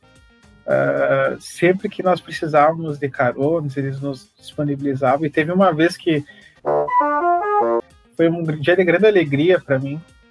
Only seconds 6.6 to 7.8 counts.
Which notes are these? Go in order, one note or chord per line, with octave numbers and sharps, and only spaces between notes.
D2
B5
D4
F4
G#4
A#2